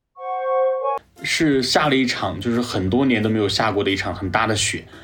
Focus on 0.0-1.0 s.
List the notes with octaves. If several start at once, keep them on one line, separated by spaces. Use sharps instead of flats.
C5 F#5 C#6
A#4 C#5 G#5 C#6